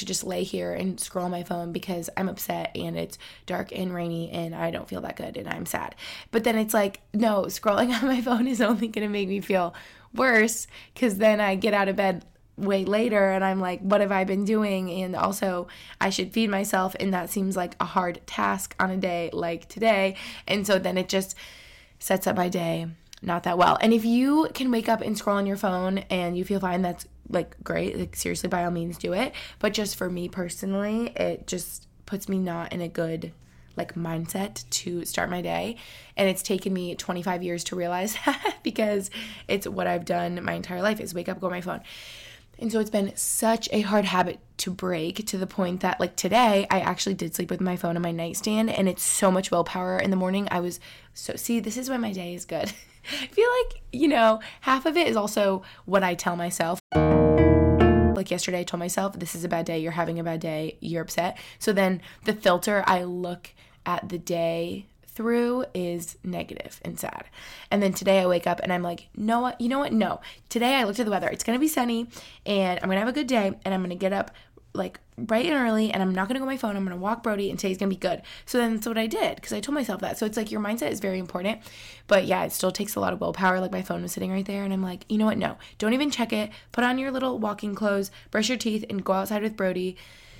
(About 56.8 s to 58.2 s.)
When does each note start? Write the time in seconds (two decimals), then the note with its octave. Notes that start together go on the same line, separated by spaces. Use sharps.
56.92 D#2 F#5
57.11 A#2 F3 A#3 B3
57.38 D#1 E2 B2 E4
57.80 A3 F4